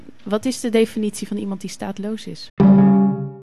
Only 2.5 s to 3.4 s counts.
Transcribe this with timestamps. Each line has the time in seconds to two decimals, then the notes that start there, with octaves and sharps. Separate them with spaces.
2.60 C#3 G3
2.78 C#3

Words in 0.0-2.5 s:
wat is de definitie van iemand die staatloos is?